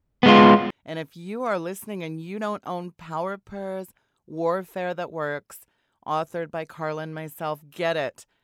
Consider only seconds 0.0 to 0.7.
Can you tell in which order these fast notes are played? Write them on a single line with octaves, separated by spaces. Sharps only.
B3 G#3 F4